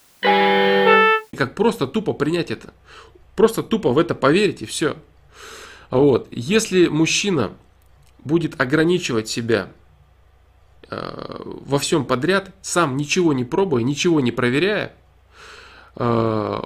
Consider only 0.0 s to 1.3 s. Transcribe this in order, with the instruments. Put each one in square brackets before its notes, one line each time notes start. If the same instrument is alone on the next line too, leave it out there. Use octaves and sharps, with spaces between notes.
[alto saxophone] G3 [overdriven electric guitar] B4 G#5
[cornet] A4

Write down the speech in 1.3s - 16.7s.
как просто тупо принять это. Просто тупо в это поверить и все. Вот, если мужчина будет ограничивать себя э, во всем подряд, сам ничего не пробуя, ничего не проверяя, э,